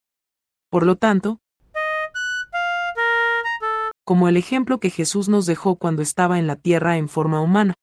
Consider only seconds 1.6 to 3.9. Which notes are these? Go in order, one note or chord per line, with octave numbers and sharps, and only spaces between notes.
D#5
F#6
F5
A#4
A#5
A4